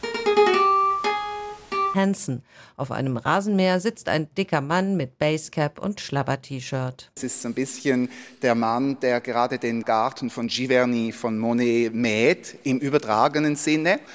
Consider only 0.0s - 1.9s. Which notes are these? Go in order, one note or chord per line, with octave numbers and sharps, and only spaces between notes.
A#4
A#4
G#4
G#4
F#4
G4
G#4
G4